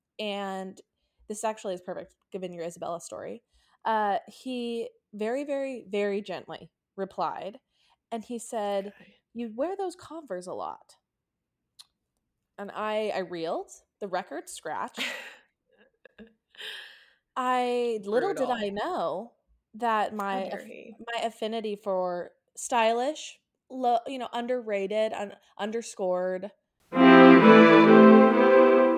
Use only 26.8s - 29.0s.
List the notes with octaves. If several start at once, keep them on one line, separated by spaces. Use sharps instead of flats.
F3 C4 E4 G4
E3 A3 E4 B4 D5
A3 C4 G4 C5
B3 E4 G4 C5